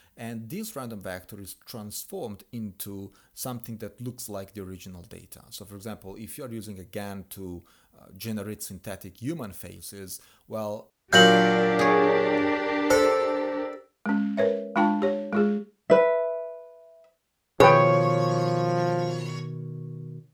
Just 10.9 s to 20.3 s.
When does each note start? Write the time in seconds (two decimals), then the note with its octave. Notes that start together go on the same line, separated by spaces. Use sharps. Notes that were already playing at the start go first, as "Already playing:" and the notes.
11.13 A#2 F#3 D4 G4 A#4 F5 G6 F#7
11.79 G#4 C#5
12.90 A4 C5
14.06 G#3 C#4
14.37 A#4 B4 C#5 E5
14.76 G#3 D4 F4 G5 A5
15.02 G4 C#5
15.33 G#3 F4 G#4
15.90 B4 E5
17.60 B2 D#3 F3 G#4 B4 C#5 G5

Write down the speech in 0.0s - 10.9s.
and this random vector is transformed into something that looks like the original data. So, for example, if you're using a GAN to uh, generate synthetic human faces, well,